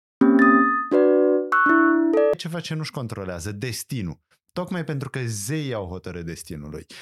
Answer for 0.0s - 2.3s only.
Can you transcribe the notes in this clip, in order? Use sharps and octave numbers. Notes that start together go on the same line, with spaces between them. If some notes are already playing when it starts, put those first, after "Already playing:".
A#3 C4 C#4 G4
D#6 A6
D4 F#4 B4 D5
C#6 E6 F#6
D4 E4
A4 D5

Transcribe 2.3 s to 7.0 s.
ceva ce nu-și controlează, destinul. Tocmai pentru că zeii au hotărât destinul lui.